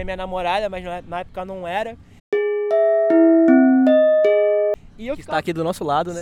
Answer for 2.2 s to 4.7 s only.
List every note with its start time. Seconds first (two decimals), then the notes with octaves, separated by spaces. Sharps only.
2.33 G#4
2.71 E5
3.10 E4
3.48 C4
3.87 D#5
4.25 G#4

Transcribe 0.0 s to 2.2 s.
é minha namorada, mas na época não era.